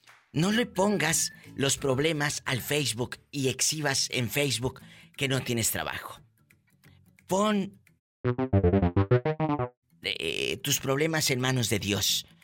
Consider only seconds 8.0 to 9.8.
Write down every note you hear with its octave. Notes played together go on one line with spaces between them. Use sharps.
B2
C3
G2
F2
G2
F2
G2
B2
D#3
D#3
D3
B2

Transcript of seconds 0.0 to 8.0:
No le pongas los problemas al Facebook y exhibas en Facebook que no tienes trabajo. Pon